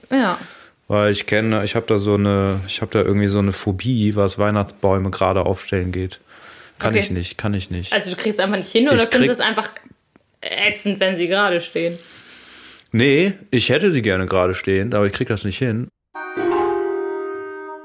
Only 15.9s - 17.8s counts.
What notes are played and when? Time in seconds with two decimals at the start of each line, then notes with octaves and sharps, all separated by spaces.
16.15 D#4 F#4 G5
16.37 F4 G4 F#5
16.51 D#4 G#4 G#5 C6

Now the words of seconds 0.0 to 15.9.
ja. Weil ich kenne, ich habe da so eine, ich habe da irgendwie so eine Phobie, was Weihnachtsbäume gerade aufstellen geht. Kann Okay. ich nicht, kann ich nicht. Also du kriegst einfach nicht hin oder findest es einfach ätzend, wenn sie gerade stehen? Nee, ich hätte sie gerne gerade stehend, aber ich krieg das nicht hin.